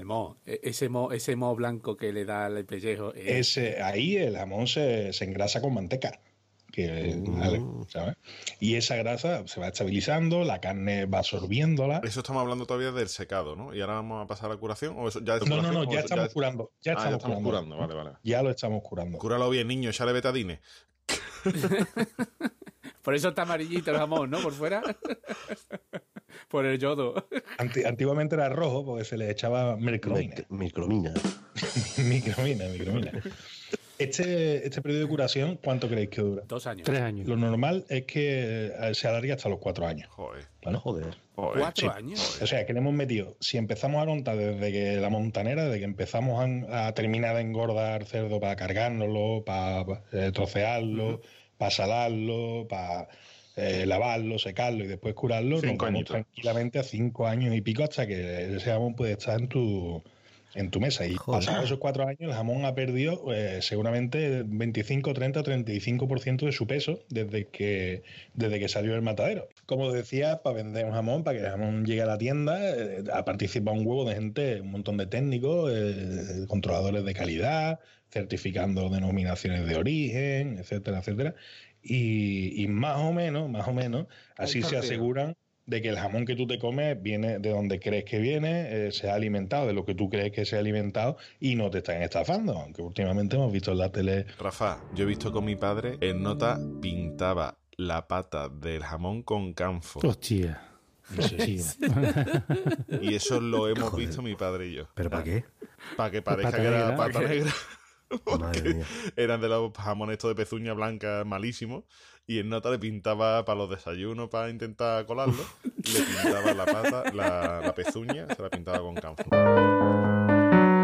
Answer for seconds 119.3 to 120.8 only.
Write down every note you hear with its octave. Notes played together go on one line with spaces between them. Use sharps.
G#2 D5
A#4
D4 B4
G#2
G#2
D4
F#3